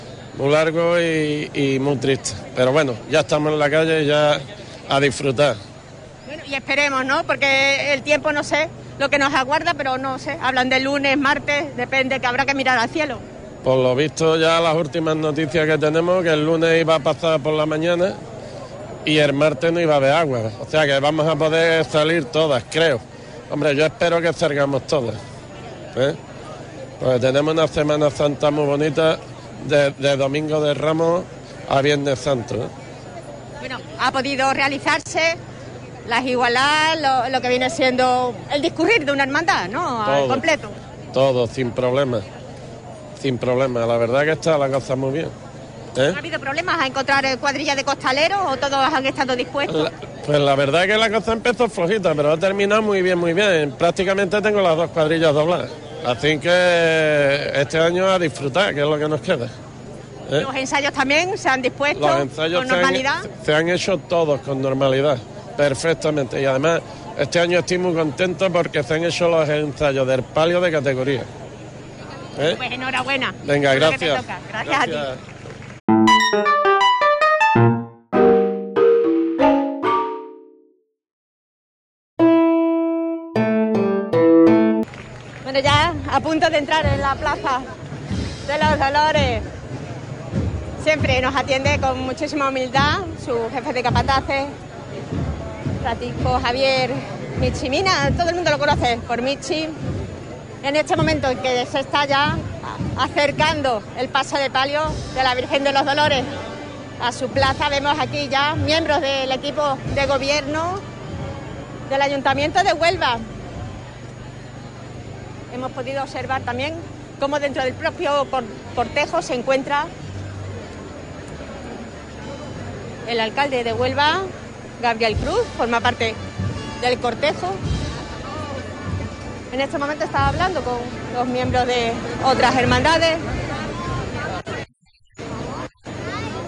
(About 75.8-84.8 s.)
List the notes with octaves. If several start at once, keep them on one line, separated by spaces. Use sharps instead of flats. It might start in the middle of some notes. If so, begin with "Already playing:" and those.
A2
B5
A#6
G#3
D5
G4
B5
D5
D#5
A5
A#2
G3 B3 D#4 F#4 G4 A#4
D#4 G4 G#4 A#4
E4
C#4 C5 C#5 D#5 G#5 A5
D#4 F#4 A4 A#5 D6
E4
A3
G3
E3
A3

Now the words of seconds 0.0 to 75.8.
Muy largos y, y muy tristes. Pero bueno, ya estamos en la calle y ya a disfrutar. Bueno, y esperemos, ¿no? Porque el tiempo no sé lo que nos aguarda, pero no sé, hablan de lunes, martes, depende, que habrá que mirar al cielo. Por lo visto ya las últimas noticias que tenemos, que el lunes iba a pasar por la mañana y el martes no iba a haber agua. O sea que vamos a poder salir todas, creo. Hombre, yo espero que salgamos todas. ¿eh? Porque tenemos una Semana Santa muy bonita de, de Domingo de Ramos a Viernes Santo. ¿eh? Bueno, ha podido realizarse las igualdad, lo, lo que viene siendo el discurrir de una hermandad, ¿no? Al completo. Todo, sin problema. Sin problema. La verdad que está la cosa muy bien. ¿eh? ¿Ha habido problemas a encontrar eh, cuadrillas de costaleros o todos han estado dispuestos? Pues la verdad que la cosa empezó flojita, pero ha terminado muy bien, muy bien. Prácticamente tengo las dos cuadrillas dobladas. Así que este año a disfrutar, que es lo que nos queda. ¿eh? Los ensayos también se han dispuesto Los ensayos con se han, normalidad. se han hecho todos con normalidad, perfectamente. Y además, este año estoy muy contento porque se han hecho los ensayos del palio de categoría. ¿Eh? Pues enhorabuena. Venga, gracias. toca. Gracias, a ti.